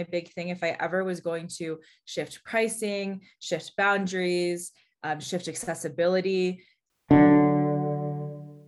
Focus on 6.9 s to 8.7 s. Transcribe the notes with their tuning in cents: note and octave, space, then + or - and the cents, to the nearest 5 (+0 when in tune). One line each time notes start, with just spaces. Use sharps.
D3 +0 F#3 +0 D4 +0